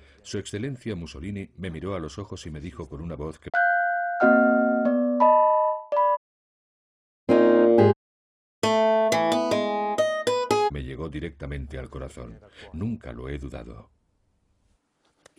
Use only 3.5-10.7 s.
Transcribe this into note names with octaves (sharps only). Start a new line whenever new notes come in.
F5 F#6 G6
A#3 C4 F#4 D#5 F#5 F6
B3 D5
D#5 A5 B5
D5 B5
A#2 C4 C#4 D#4
G#2 G4 G#4
A3
E3
B3
G#3
D#5
B4
G#4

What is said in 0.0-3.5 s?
Su Excelencia Mussolini me miró a los ojos y me dijo con una voz que